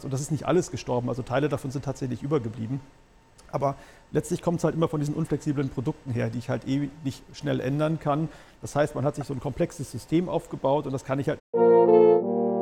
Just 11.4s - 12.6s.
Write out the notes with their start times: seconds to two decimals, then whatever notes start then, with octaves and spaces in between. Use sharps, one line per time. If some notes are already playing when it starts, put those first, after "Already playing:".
11.55 A#2 F3 A#3 A#4
11.87 A4
12.19 A#2 G3 A#3